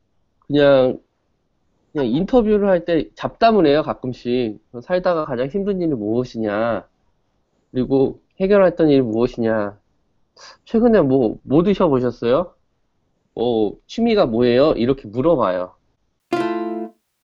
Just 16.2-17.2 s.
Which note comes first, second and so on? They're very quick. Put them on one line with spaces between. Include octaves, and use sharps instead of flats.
F4 E4 A3